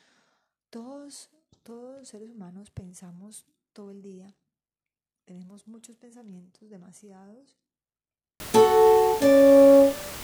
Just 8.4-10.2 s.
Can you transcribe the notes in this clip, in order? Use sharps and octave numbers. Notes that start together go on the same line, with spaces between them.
F#4 A4
C#4 D5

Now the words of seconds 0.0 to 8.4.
Todos, todos los seres humanos pensamos todo el día, tenemos muchos pensamientos, demasiados,